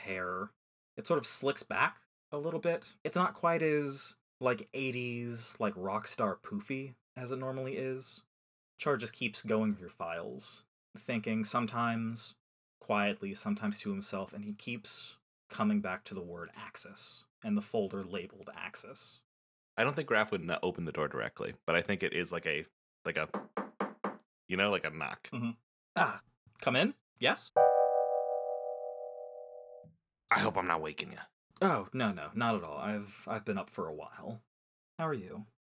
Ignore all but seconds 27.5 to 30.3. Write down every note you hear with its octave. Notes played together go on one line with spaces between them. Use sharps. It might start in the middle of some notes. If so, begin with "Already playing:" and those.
B4 D5 D#5 F#5 G5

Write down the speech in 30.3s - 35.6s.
I hope I'm not waking you. Oh, no, no, not at all. I've I've been up for a while. How are you?